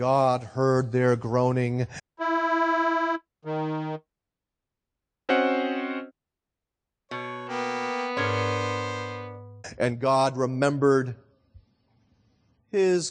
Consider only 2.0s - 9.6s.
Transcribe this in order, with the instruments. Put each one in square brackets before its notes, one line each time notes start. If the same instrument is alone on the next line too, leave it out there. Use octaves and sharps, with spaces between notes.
[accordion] E4
D#3
[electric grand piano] C4 C#4 F#4 C5 D#5 F#5
[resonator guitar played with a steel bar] B2 [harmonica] C#5
[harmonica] A#3 G5 [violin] B3
[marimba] G#2 G#6 [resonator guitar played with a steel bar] D4 A#4 C#5 [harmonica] C5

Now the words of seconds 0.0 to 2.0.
God heard their groaning,